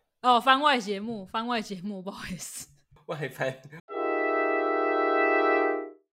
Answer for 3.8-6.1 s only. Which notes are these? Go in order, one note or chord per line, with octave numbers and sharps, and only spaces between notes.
D#4 F4 G4 G#4 A#4 E5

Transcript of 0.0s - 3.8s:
哦，番外节目，番外节目，不好意思，外翻